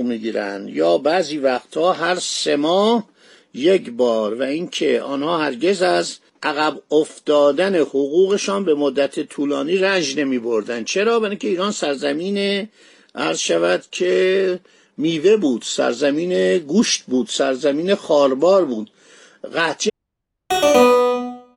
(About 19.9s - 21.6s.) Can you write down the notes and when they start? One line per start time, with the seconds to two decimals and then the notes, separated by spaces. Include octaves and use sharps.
20.51 F#4
20.63 D4
20.75 B3